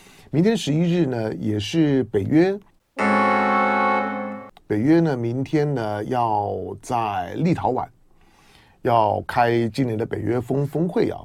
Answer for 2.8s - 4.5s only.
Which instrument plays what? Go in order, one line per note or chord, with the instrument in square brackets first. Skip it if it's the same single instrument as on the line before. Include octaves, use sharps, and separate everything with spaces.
[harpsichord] G#2 [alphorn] C4 [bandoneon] C#4 F#4 A4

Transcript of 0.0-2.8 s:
明天十一日呢，也是北约。